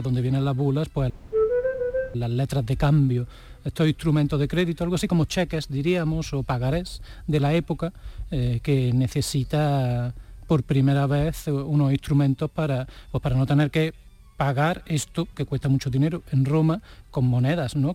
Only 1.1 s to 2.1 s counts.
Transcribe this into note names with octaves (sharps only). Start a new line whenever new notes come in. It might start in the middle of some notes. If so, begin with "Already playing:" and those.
A4
B4
C5
B4
C5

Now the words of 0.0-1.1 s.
donde vienen las bulas, pues